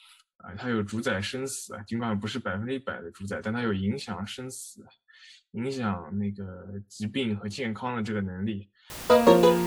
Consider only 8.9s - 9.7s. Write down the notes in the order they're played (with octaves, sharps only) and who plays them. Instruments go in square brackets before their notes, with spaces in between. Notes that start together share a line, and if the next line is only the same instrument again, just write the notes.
[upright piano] A#3 [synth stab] B4 D#5
[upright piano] F3 [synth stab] A#4 C#5
[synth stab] G#4 B4